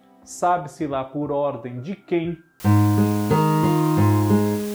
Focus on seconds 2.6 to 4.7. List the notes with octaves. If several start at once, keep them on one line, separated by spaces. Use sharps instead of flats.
G#2
G#3
D#3
F4
G#2
G#3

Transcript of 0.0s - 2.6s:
sabe-se lá por ordem de quem,